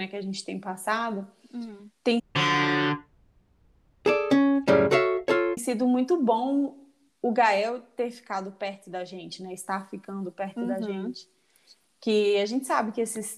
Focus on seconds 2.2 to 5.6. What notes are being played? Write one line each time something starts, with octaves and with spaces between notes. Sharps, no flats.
D3 F3 F#3
G#4 A4 D5
C#4
F#2 A2 C#3 G3 C#4
F#4 A4 C#5 E5 F5
F4 A4 C#5